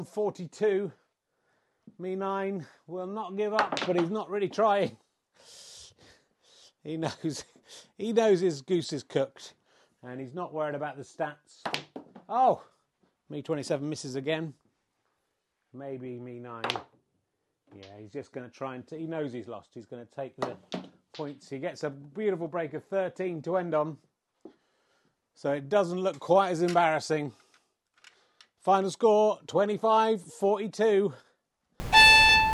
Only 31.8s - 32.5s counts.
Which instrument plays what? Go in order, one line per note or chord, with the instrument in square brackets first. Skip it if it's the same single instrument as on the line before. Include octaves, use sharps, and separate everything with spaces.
[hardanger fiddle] A5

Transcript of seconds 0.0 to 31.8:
42. Me nine will not give up, but he's not really trying. He knows he knows his goose is cooked, and he's not worried about the stats. Oh, me twenty seven misses again. Maybe me nine. Yeah, he's just going to try and. T- he knows he's lost. He's going to take the points. He gets a beautiful break of thirteen to end on, so it doesn't look quite as embarrassing. Final score 25 42